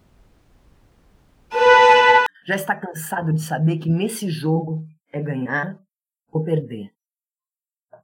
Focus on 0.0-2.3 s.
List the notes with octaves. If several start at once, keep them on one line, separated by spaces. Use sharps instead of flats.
B4 A5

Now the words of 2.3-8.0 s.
Já está cansado de saber que nesse jogo é ganhar ou perder?